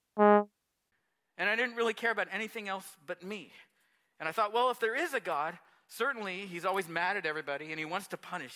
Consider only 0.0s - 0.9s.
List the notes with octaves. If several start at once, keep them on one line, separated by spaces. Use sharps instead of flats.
G#3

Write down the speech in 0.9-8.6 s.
And I didn't really care about anything else but me. And I thought, well, if there is a God, certainly he's always mad at everybody and he wants to punish.